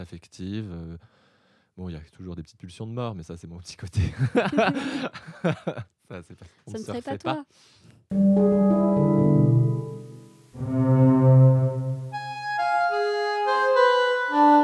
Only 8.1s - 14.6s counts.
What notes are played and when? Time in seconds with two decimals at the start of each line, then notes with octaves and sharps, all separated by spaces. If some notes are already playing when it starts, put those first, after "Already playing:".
8.11 G3
8.37 G#4
8.52 G3
8.70 E4
8.97 D3
9.18 B2
10.57 C3
12.13 G#5
12.58 F5
12.90 G#4
13.47 C5
13.76 B4
14.30 D4